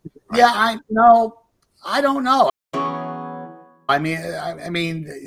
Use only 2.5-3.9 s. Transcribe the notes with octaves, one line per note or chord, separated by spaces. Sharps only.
E3 F#3 B3 C#4 G#4 C#5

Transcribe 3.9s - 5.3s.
I mean, I, I mean,